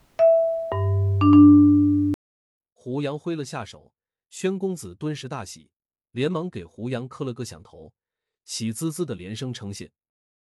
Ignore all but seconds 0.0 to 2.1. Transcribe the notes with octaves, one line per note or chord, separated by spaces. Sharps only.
E5
G2
D4
D4